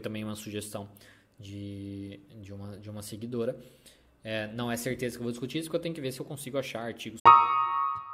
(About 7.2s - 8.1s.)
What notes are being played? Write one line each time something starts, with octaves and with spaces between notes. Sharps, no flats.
A#5 C#6 D#6 E6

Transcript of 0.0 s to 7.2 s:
também uma sugestão de, de, uma, de uma seguidora. É, não é certeza que eu vou discutir isso, porque eu tenho que ver se eu consigo achar artigos